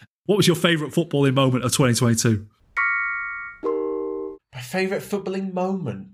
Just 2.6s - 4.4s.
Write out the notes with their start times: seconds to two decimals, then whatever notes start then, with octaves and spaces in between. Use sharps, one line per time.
2.77 C#6 D6 F6 A#6 B6 C#7
3.63 D#4 G4 A#4 C6